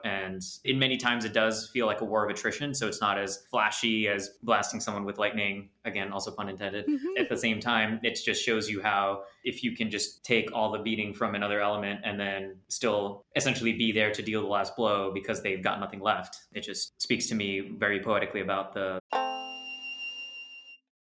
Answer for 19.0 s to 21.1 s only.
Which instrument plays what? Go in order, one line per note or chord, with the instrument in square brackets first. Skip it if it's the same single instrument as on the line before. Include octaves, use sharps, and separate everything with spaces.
[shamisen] A3 C4 [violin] F7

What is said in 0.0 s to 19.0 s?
And in many times, it does feel like a war of attrition. So it's not as flashy as blasting someone with lightning. Again, also pun intended. Mm-hmm. At the same time, it just shows you how if you can just take all the beating from another element and then still essentially be there to deal the last blow because they've got nothing left, it just speaks to me very poetically about the,